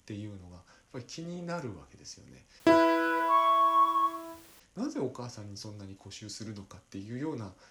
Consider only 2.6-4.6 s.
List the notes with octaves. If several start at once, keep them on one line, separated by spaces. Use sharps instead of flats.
E4 B4
C#6